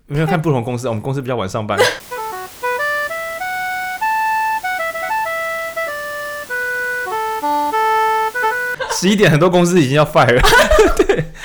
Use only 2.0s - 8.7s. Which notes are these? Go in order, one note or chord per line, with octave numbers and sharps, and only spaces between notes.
B4
A4
F#4
B4
D5
E5
F#5
A5
F#5
E5
E5
F#5
A5
E5
E5
D5
B4
F#4
A4
D4
A4
B4
A4
B4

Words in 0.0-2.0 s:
没有看不同公司，我们公司比较晚上班，